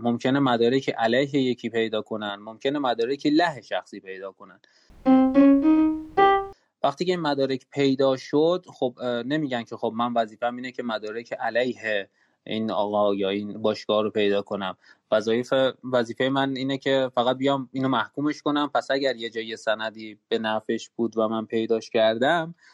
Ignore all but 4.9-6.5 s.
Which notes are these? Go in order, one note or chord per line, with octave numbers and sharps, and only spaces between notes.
C4
C#4
D#4
G4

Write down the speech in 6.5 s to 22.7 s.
وقتی که این مدارک پیدا شد خب نمیگن که خب من وظیفم اینه که مدارک علیه این آقا یا این باشگاه رو پیدا کنم. وظیفه وظیفه من اینه که فقط بیام اینو محکومش کنم. پس اگر یه جایی سندی به نفش بود و من پیداش کردم